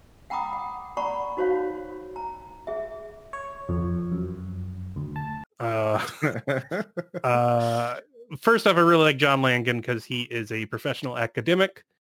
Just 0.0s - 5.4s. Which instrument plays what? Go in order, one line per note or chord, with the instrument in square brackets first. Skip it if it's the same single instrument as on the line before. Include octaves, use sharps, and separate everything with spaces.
[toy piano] F#5 G5 A#5 B5 D6 D#6
F#5
D5 F#5 A#5 B5 C#6
D#4 F#4 C5 C#5 F5
A#5
G#4 E5
[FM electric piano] C#5
F2
F#2
D2
A5